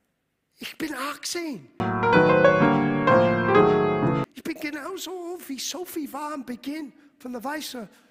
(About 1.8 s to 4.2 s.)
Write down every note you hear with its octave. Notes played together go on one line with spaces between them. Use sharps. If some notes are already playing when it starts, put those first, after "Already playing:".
Already playing: A2 F#3 A#3
A#4
D#3 F#3 A3 B4
C5
C#5
D3 G3 A#3
A2 F3 A#3 C5
G4
D#3 F#3 A3 G#4
C#3 E3 A3